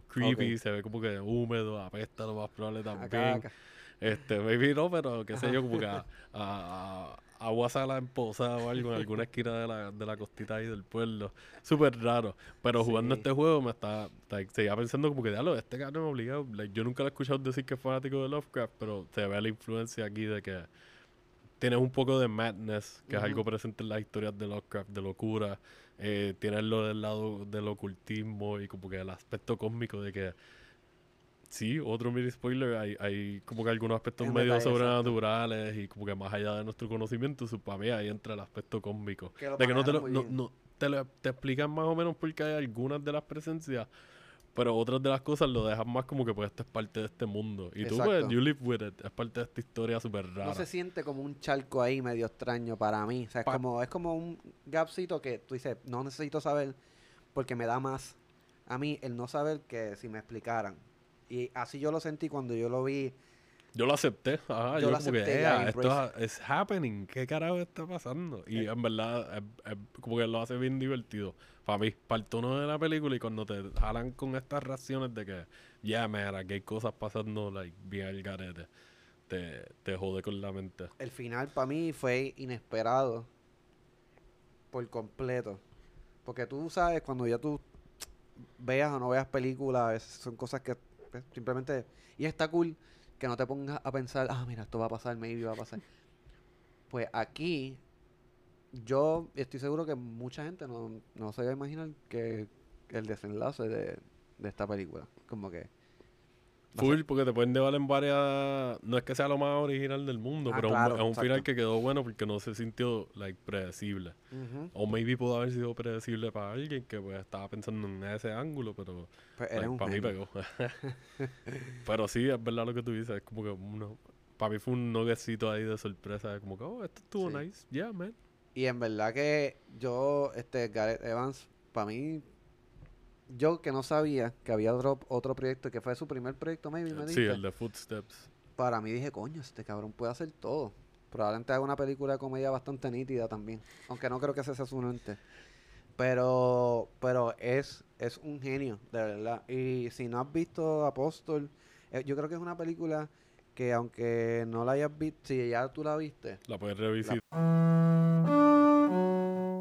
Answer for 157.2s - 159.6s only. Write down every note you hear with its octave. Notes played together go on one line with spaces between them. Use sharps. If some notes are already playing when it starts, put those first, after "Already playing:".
E3
D4
F#3